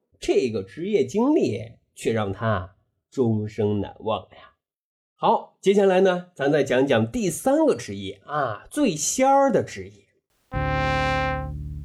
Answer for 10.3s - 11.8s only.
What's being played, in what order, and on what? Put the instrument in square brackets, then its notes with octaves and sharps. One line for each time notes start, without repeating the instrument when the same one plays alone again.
[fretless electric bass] A1 D2 [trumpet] C4